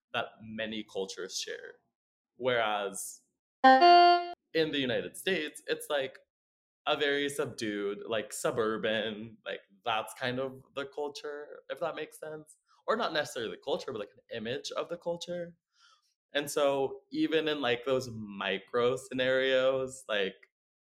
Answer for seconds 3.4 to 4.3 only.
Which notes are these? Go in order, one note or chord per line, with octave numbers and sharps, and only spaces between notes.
C4
F4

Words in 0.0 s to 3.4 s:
that many cultures share. Whereas